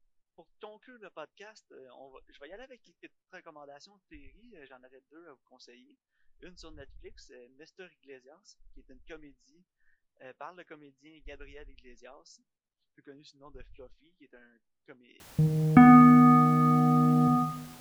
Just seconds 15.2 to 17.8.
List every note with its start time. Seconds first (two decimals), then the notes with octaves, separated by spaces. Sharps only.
15.39 D#3
15.77 B3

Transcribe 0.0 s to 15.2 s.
Pour conclure le podcast, on va, je vais y aller avec quelques petites recommandations de séries. J'en aurais deux à vous conseiller. Une sur Netflix, euh, Mr. Iglesias, qui est une comédie euh, par le comédien Gabriel Iglesias, plus connu sous le nom de Fluffy, qui est un,